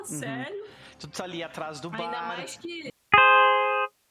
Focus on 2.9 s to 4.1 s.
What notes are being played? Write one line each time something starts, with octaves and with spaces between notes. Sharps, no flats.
G#4 C5